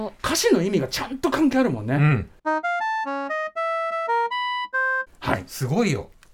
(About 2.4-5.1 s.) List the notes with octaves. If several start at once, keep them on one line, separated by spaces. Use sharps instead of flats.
D#4
F5
A5
C#4
D#5
E5
E5
A#4
B5
C5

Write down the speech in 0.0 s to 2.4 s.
歌詞の意味がちゃんと関係あるもんね、うん。